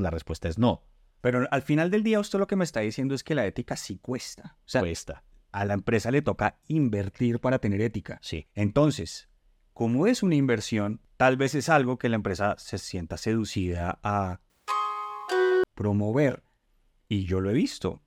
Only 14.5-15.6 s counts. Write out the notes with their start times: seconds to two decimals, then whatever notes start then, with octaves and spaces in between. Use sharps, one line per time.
14.68 G#4 C6 C#6
15.29 F#4 B4 G6